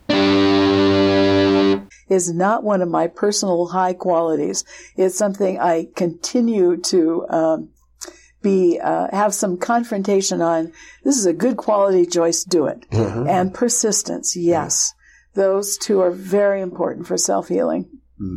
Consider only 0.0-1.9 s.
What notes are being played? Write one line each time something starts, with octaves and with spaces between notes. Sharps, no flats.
G3 D4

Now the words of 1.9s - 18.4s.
is not one of my personal high qualities. It's something I continue to um, be uh, have some confrontation on. This is a good quality, Joyce. Do it. And persistence, yes, those two are very important for self healing.